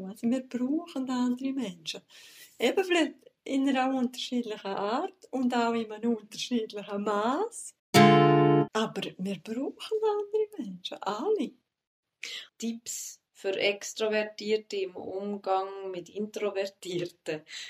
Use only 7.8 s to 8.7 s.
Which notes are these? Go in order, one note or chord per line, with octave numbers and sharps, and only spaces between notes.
D3 G#3 F4 A4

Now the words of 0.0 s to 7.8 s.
Also wir brauchen andere Menschen. Eben vielleicht in einer unterschiedlichen Art und auch in einem unterschiedlichen Maß.